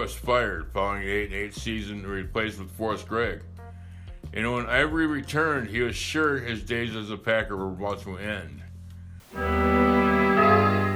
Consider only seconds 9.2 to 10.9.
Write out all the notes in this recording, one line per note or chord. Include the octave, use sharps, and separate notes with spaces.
D#2 G3 B3 E4
G2 F4 G#4 D#5 E5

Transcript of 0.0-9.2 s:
was fired following the 8 8 season replaced with Forrest Gregg. And when Ivery returned, he was sure his days as a Packer were about to end.